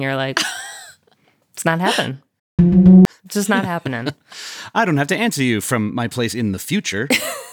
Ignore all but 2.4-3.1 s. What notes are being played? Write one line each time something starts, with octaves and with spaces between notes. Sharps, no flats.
F3
F#3
F#3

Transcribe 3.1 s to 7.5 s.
It's just not happening. I don't have to answer you from my place in the future.